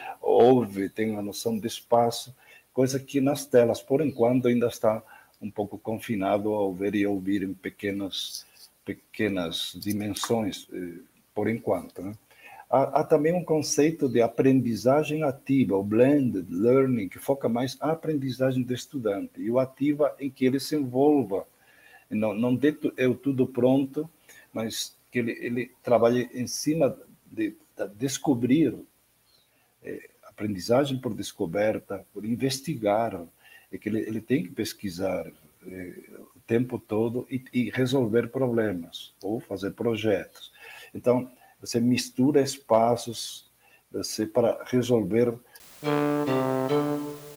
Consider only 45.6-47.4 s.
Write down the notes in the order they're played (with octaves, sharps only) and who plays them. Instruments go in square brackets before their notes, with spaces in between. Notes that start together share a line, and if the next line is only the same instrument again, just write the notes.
[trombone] D3 [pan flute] A#4
[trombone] C3 [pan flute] G4
[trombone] D3 [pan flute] A4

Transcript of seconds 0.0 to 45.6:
ouve, tem uma noção de espaço, coisa que nas telas, por enquanto, ainda está um pouco confinado ao ver e ouvir em pequenas, pequenas dimensões, eh, por enquanto. Né? Há, há, também um conceito de aprendizagem ativa, o blended learning, que foca mais a aprendizagem do estudante, e o ativa em que ele se envolva. Não, não dê é tudo pronto, mas que ele, ele trabalhe em cima de, de descobrir, é, aprendizagem por descoberta, por investigar, é que ele, ele tem que pesquisar é, o tempo todo e, e resolver problemas, ou fazer projetos. Então, você mistura espaços você para resolver